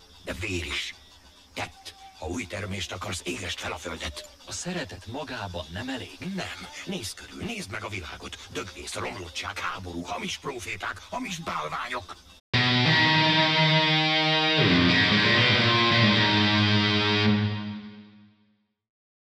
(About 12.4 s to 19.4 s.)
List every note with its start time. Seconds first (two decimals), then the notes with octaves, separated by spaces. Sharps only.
12.54 B2
12.85 D#3
14.67 F2
14.89 G#2
15.12 G#2
15.24 A#2
15.34 B2
15.49 G#2
15.56 A#2
15.92 A#2
16.03 G#2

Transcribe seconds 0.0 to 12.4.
de vér is. Tett, ha új termést akarsz, égest fel a földet. A szeretet magában nem elég? Nem, nézd körül, nézd meg a világot. Dögvész, romlottság, háború, hamis proféták, hamis bálványok.